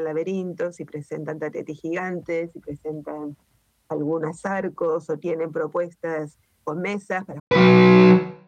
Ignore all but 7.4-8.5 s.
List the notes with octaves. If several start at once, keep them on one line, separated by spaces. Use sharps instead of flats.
F#3 B4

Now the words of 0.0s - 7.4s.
laberintos y presentan tatetis gigantes y presentan algunos arcos o tienen propuestas con mesas para